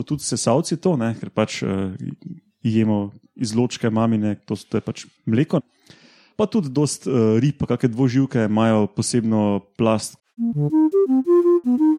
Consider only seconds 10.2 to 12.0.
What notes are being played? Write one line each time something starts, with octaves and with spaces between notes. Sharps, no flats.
A#3
D3
D#4
G4
C4
F4
F4
B3
D#4